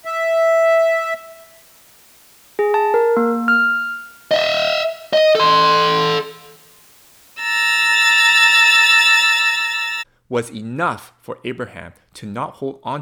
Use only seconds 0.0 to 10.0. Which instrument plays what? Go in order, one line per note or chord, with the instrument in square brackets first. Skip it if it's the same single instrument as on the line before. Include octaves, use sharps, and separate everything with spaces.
[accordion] E5
[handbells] G#4
A5
A#4
A#3
F6
[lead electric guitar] D#5 E5
D#5
A4 C6
[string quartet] A#5 E6 A6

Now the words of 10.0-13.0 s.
was enough for Abraham to not hold on